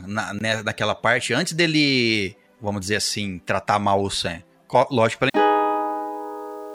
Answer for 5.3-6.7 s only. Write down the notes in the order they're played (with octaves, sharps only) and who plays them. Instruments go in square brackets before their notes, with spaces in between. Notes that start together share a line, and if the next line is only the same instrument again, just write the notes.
[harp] D#4 G#4 B4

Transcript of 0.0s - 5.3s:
na, né, naquela parte, antes dele, vamos dizer assim, tratar mal o Sam. Co- Lógico, pela